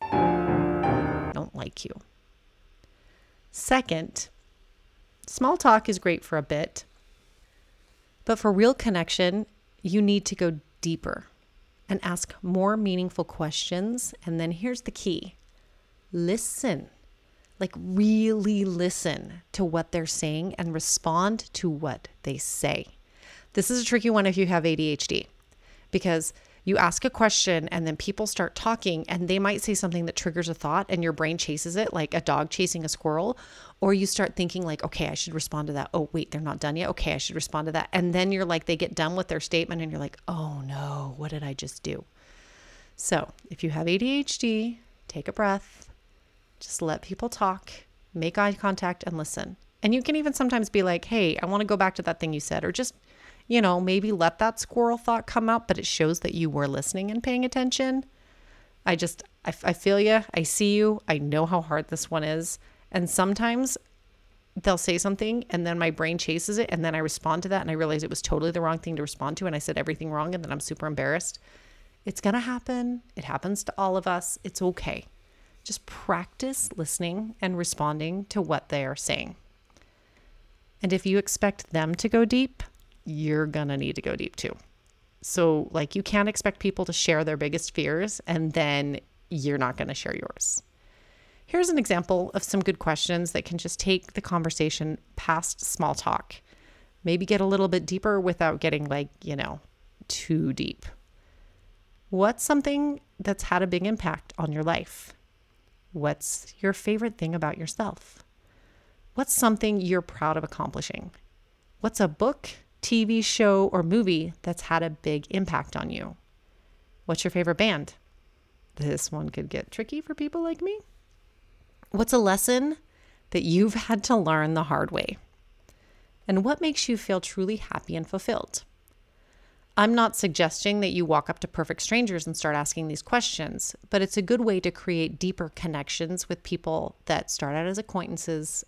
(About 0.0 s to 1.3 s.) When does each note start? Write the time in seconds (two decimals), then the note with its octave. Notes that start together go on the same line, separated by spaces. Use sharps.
0.02 A5
0.12 D2 D3 F3 G#5
0.48 D2 D3 F3
0.83 E1 D2 C3 D#3 G5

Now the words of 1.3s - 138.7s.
don't like you. Second, small talk is great for a bit, but for real connection, you need to go deeper and ask more meaningful questions. And then here's the key listen like really listen to what they're saying and respond to what they say. This is a tricky one if you have ADHD because You ask a question and then people start talking and they might say something that triggers a thought and your brain chases it like a dog chasing a squirrel. Or you start thinking, like, okay, I should respond to that. Oh, wait, they're not done yet. Okay, I should respond to that. And then you're like, they get done with their statement and you're like, oh no, what did I just do? So if you have ADHD, take a breath, just let people talk, make eye contact, and listen. And you can even sometimes be like, hey, I want to go back to that thing you said, or just, you know, maybe let that squirrel thought come out, but it shows that you were listening and paying attention. I just, I, I feel you. I see you. I know how hard this one is. And sometimes they'll say something and then my brain chases it and then I respond to that and I realize it was totally the wrong thing to respond to and I said everything wrong and then I'm super embarrassed. It's going to happen. It happens to all of us. It's okay. Just practice listening and responding to what they are saying. And if you expect them to go deep, you're going to need to go deep too. So, like, you can't expect people to share their biggest fears and then you're not going to share yours. Here's an example of some good questions that can just take the conversation past small talk. Maybe get a little bit deeper without getting, like, you know, too deep. What's something that's had a big impact on your life? What's your favorite thing about yourself? What's something you're proud of accomplishing? What's a book, TV show, or movie that's had a big impact on you? What's your favorite band? This one could get tricky for people like me. What's a lesson that you've had to learn the hard way? And what makes you feel truly happy and fulfilled? I'm not suggesting that you walk up to perfect strangers and start asking these questions, but it's a good way to create deeper connections with people that start out as acquaintances